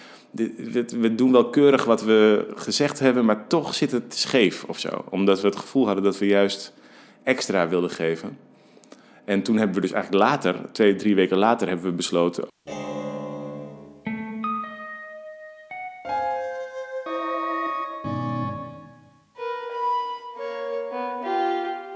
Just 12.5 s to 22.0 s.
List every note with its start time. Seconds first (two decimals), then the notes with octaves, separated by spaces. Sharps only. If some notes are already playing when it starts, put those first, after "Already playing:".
12.67 D2 C#3 G#3 C4
14.07 A3
14.44 D#6
14.64 D#5
15.71 F#5
16.05 C5 F5 G#5
17.06 E4 C#5 D#5 A#5
18.04 G#2 B2 D#3 C#4 D5
19.36 A#4 B4
19.72 B5
20.35 A#3 C#5
20.91 B3
21.23 F4 G4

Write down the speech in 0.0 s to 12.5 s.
dit, dit- we doen wel keurig wat we gezegd hebben, maar toch zit het scheef of zo. Omdat we het gevoel hadden dat we juist extra wilden geven. En toen hebben we dus eigenlijk later, twee, drie weken later, hebben we besloten...